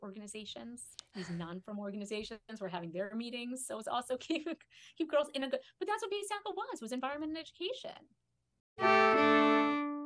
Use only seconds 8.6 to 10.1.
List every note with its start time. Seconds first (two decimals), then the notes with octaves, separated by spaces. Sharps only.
8.80 A3 G4 A4
9.16 D4